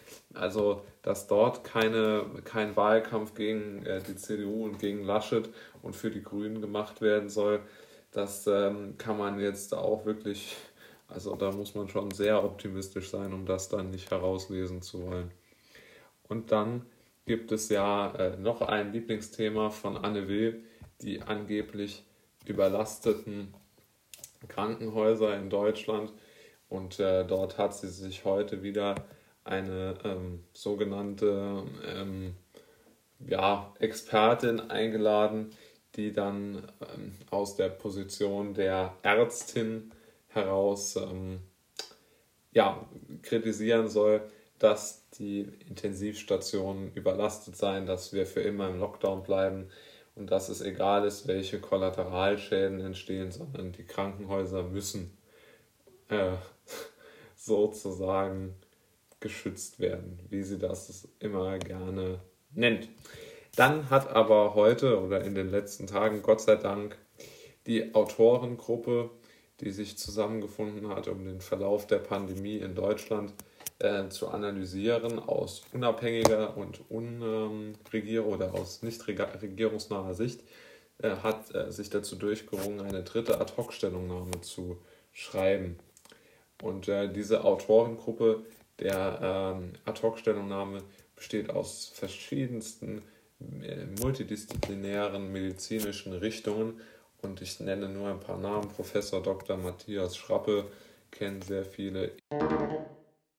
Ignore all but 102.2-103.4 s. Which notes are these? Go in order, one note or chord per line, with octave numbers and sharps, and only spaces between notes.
D3
D#2 D#3
D#2 D#3
D2 D3
D#3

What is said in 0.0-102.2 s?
Also, dass dort keine, kein Wahlkampf gegen äh, die CDU und gegen Laschet und für die Grünen gemacht werden soll, das ähm, kann man jetzt auch wirklich, also da muss man schon sehr optimistisch sein, um das dann nicht herauslesen zu wollen. Und dann gibt es ja äh, noch ein Lieblingsthema von Anne Will, die angeblich überlasteten Krankenhäuser in Deutschland. Und äh, dort hat sie sich heute wieder eine ähm, sogenannte ähm, ja, Expertin eingeladen, die dann ähm, aus der Position der Ärztin heraus ähm, ja, kritisieren soll, dass die Intensivstationen überlastet seien, dass wir für immer im Lockdown bleiben und dass es egal ist, welche Kollateralschäden entstehen, sondern die Krankenhäuser müssen äh, sozusagen geschützt werden, wie sie das immer gerne nennt. Dann hat aber heute oder in den letzten Tagen Gott sei Dank die Autorengruppe, die sich zusammengefunden hat, um den Verlauf der Pandemie in Deutschland äh, zu analysieren aus unabhängiger und unregierung ähm, oder aus nicht regierungsnaher Sicht, äh, hat äh, sich dazu durchgerungen, eine dritte Ad-Hoc-Stellungnahme zu schreiben. Und äh, diese Autorengruppe der ähm, Ad-Hoc-Stellungnahme besteht aus verschiedensten äh, multidisziplinären medizinischen Richtungen und ich nenne nur ein paar Namen. Professor Dr. Matthias Schrappe, kennen sehr viele